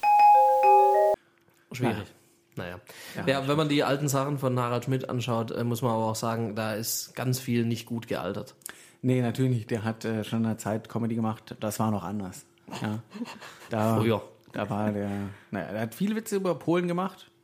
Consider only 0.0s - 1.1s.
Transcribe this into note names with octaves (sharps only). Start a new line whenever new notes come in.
F5 G#5
F5 G#5
C5
C5
G4 G#5
C#5
D#5